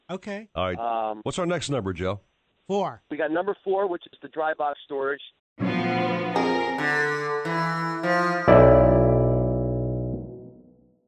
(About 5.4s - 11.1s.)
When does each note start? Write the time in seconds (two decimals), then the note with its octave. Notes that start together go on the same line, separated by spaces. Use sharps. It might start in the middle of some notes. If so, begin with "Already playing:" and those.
5.60 D2 A#2 F3 F#3 B3 C#4
6.36 F2 G#4 A#4
6.78 D3
7.45 E3
8.03 F3
8.48 B1 E4 D5